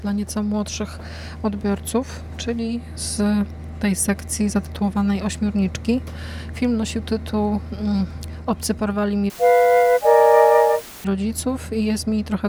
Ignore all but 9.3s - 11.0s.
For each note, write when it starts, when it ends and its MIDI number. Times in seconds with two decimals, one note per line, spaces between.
9.39 9.96 71
9.39 9.96 77
10.03 10.73 70
10.03 10.73 74
10.03 10.73 75
10.03 10.73 80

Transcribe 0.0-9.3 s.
dla nieco młodszych odbiorców, czyli z tej sekcji zatytułowanej Ośmiorniczki. Film nosił tytuł mm, Obcy porwali mi